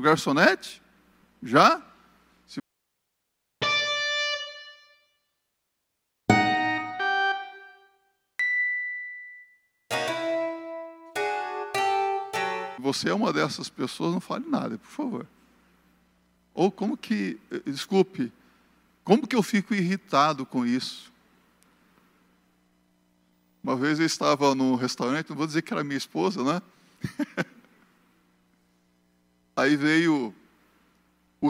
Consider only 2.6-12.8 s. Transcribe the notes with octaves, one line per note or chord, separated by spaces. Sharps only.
D5
D#4 F#5 A#5
G4 G5
B6
A#3 C#4 D#4 F#4
E4
D4 F#4 G#4
G4 A4
F#3 G4 A4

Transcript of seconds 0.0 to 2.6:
garçonete? Já? Se